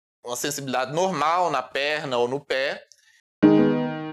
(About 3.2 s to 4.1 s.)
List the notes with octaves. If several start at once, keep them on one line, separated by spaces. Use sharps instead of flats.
D#3 G#3
B3